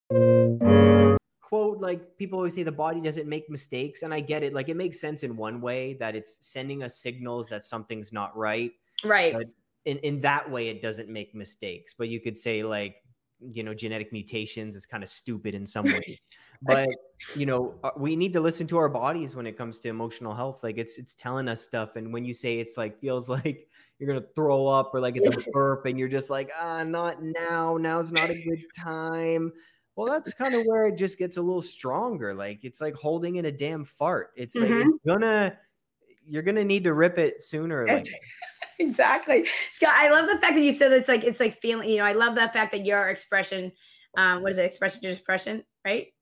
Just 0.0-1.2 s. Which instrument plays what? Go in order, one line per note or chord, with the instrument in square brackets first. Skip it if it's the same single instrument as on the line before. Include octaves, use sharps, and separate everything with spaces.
[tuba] A#2 [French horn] C5
[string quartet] G2 C#3 [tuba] A#3 [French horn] D5